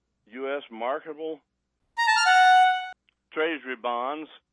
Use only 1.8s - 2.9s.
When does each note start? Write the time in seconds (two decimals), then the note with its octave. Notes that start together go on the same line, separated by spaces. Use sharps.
1.98 A#5
2.07 A5
2.17 F6
2.26 F#5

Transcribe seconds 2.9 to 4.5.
treasury bonds,